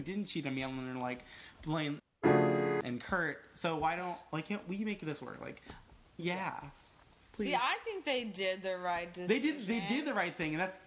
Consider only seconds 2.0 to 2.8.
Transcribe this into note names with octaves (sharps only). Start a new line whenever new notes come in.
C#3 F3 A3 D4 F#4 G#4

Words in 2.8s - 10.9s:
and Kurt. So why don't like can't we make this work? Like, yeah. Please. See, I think they did the right decision. They did. They did the right thing, and that's